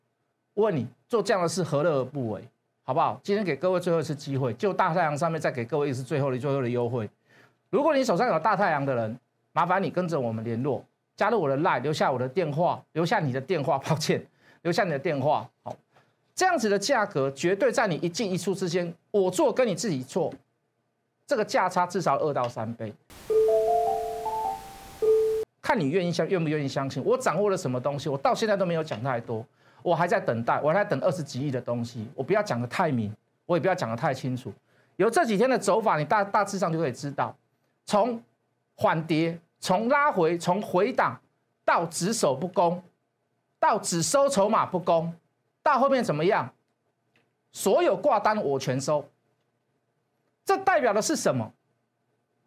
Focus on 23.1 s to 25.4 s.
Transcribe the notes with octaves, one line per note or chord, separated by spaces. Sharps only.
A4
E5
F5
G5
A5
G5
A4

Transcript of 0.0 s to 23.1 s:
问你做这样的事何乐而不为？好不好？今天给各位最后一次机会，就大太阳上面再给各位一次最后的最后的优惠。如果你手上有大太阳的人，麻烦你跟着我们联络，加入我的 line，留下我的电话，留下你的电话，抱歉，留下你的电话，好。这样子的价格绝对在你一进一出之间，我做跟你自己做，这个价差至少二到三倍，